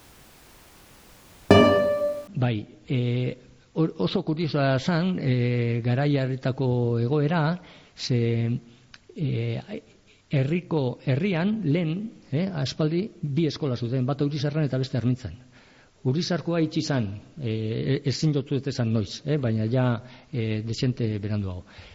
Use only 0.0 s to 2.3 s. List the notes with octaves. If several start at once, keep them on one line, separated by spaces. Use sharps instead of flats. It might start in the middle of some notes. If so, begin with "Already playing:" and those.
D5